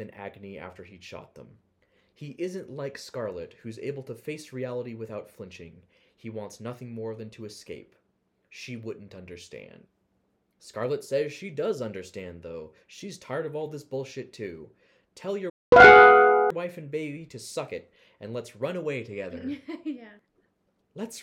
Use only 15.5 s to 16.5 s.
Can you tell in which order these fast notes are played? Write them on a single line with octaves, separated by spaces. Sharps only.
B4 F5 F#5 G#4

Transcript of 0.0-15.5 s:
in agony after he'd shot them. He isn't like Scarlet, who's able to face reality without flinching. He wants nothing more than to escape. She wouldn't understand. Scarlet says she does understand, though. She's tired of all this bullshit, too. Tell your